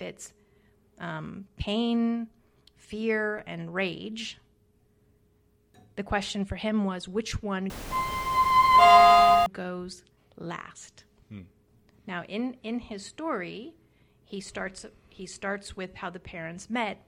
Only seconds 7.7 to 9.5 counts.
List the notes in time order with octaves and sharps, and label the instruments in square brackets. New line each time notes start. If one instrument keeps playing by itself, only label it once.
[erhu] C6
[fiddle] G#3 F5